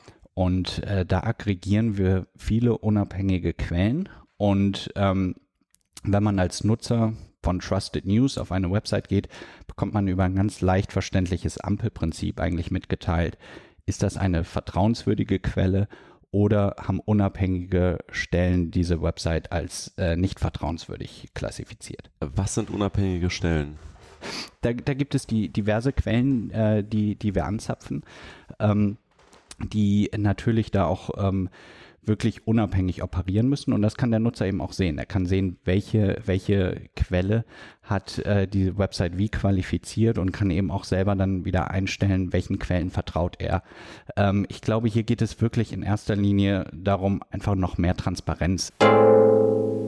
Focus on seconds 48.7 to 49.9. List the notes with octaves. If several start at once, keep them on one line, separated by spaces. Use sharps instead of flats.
A2 G#3 C4 G#4 D5 F5